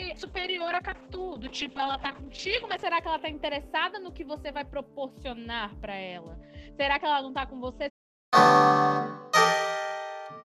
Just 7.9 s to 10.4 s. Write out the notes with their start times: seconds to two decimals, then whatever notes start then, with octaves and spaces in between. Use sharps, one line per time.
8.33 D3 F#3 G3 A3 B3
9.34 G4 A4 A#4 D#5